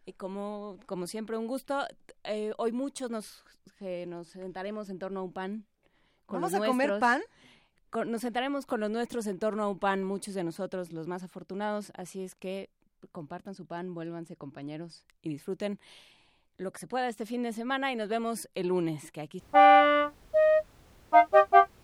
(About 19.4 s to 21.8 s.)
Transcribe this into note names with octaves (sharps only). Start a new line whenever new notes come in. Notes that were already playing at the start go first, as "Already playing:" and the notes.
D4 G5
D#5
D#4 F5
G4 D#5
G4 F5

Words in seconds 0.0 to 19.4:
Y como, como siempre, un gusto. Eh, hoy muchos nos, eh, nos sentaremos en torno a un pan. Con ¿Vamos a comer pan? Con, nos sentaremos con los nuestros en torno a un pan, muchos de nosotros los más afortunados. Así es que compartan su pan, vuélvanse compañeros y disfruten lo que se pueda este fin de semana y nos vemos el lunes, que aquí